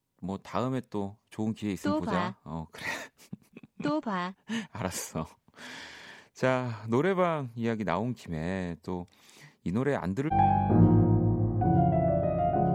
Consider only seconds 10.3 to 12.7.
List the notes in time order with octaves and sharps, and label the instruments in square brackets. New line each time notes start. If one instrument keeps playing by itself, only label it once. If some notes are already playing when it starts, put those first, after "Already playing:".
Already playing: [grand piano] G1 G2 E3 F#5 G5
G#5
A1 G#2 F3 A#3
F2 C#3 E3 F#5
F5
E5
D5
D#5
F5
C#3 F3 G#3 F#5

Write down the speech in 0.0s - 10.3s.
뭐 다음에 또 좋은 기회 있으면 보자. 봐. 어 그래. 또 봐. 알았어. 자, 노래방 이야기 나온 김에 또이 노래 안 들을